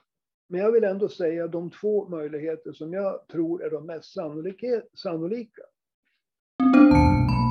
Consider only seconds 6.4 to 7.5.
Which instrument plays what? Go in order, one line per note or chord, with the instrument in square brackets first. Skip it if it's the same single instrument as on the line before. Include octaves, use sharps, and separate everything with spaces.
[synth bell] C4
B3 D4 C5
[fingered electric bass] D#2 A#2 [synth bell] A5 C#7
[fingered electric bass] B1 G2 A#2
[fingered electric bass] B1 A#3 [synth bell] B5